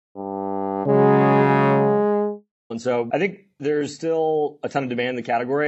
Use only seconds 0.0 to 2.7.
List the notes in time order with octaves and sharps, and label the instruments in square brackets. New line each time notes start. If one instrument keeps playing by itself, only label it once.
[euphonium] G2
[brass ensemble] C#3 F#3 [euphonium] G#3
[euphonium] G#3